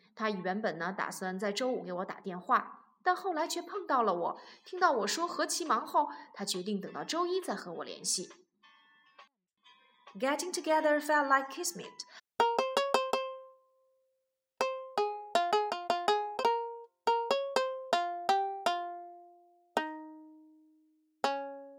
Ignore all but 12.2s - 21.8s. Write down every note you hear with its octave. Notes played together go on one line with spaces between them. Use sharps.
A#4
C5
C#5
C5
C5
C5
G#4
F4
G#4
F4
F4
G#4
C5
A#4
A#4
C#5
C5
F4
G4
F4
D#4
C#4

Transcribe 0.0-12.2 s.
他原本呢打算在周五给我打电话，但后来却碰到了我。听到我说何其忙后，他决定等到周一再和我联系。Getting together felt like kismet.